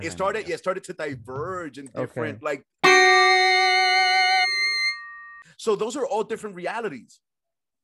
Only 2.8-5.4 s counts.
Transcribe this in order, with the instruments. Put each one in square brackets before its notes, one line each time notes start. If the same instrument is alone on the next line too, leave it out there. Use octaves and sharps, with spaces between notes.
[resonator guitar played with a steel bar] F#4 G4 [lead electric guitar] F#5 [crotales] D6 A#6 [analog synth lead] C7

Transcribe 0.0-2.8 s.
it started. Yeah, it started to diverge in different, like,